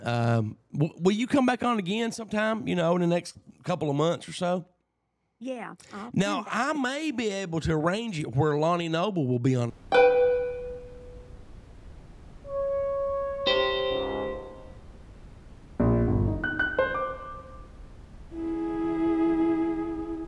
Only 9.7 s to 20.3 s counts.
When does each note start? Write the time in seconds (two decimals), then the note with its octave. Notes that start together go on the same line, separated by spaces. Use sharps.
9.92 B4 G5
12.47 C#5
13.47 G4 C5
13.90 C#2 G#2
15.80 A#1
16.07 G1
16.27 D#4
16.44 F#6
16.59 F#6
16.79 C5
16.94 D6
18.34 E4 G#4